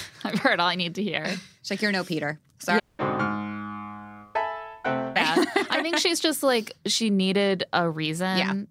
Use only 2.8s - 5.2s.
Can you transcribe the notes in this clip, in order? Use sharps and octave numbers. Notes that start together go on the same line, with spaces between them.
G#2 B2 D3 C4 D4 D#4
G#2 F6
A4 E5 G#5 A5 B5
C3 A3 C4 F#5 G5 F#6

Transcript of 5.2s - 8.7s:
Yeah. I think she's just like, she needed a reason Yeah.